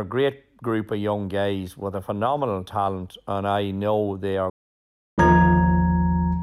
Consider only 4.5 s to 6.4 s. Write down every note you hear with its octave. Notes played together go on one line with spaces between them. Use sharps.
G1 D#2 F3 A#5 G#6